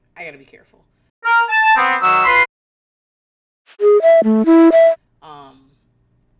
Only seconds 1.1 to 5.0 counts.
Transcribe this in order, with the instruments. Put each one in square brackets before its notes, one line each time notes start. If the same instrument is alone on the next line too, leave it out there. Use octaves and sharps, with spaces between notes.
[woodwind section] A#4
A5
B3 C4
D#3 F#3 E6
F4 B4 B5 C6
[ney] G#4
E5
A3
E4
E5